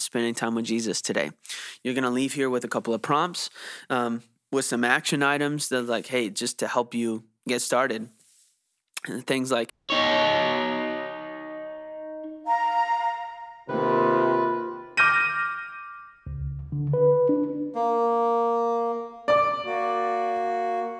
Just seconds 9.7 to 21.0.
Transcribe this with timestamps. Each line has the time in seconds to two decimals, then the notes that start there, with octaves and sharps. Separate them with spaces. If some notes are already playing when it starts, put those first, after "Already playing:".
9.90 D#4 C#5
12.46 F5 A#5
13.69 C3 D#3 A#3 F4 B4
14.97 D6 F6 G6 A#6 D#7
16.27 C#2
16.72 D3
16.93 B4
17.29 D4
17.75 A#3
19.28 D5 D6
19.65 A#3 F#4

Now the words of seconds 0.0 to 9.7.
spending time with Jesus today. You're going to leave here with a couple of prompts, um, with some action items that, like, hey, just to help you get started things like